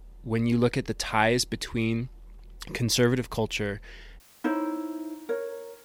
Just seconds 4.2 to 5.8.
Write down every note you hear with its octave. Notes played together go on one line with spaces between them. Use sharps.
D#4 E4 C5 C#5
A#4 C#5